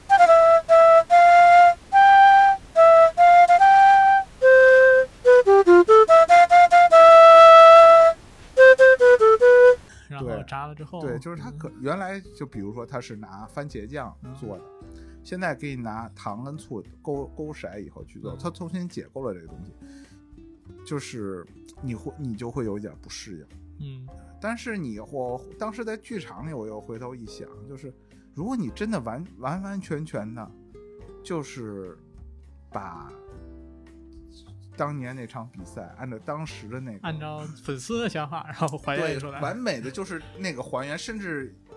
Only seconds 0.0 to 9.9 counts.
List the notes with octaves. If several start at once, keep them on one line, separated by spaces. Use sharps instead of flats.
G5
F5
E5
E5
F5
G5
E5
F5
F5
G5
C5
B4
G4
F4
A4
E5
F5
F5
F5
E5
C5
C5
B4
A4
B4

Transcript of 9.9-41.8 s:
然后炸了之后，对，就是它可原来就比如说它是拿番茄酱做的，现在给你拿糖跟醋勾勾筛以后去做，嗯它重新解构了这个东西，就是你会你就会有一点不适应。嗯但是你我当时在剧场里，我又回头一想，就是如果你真的完完完全全的，就是把当年那场比赛按照当时的那个按照粉丝的想法，然后还原出来。完美的就是那个还原，甚至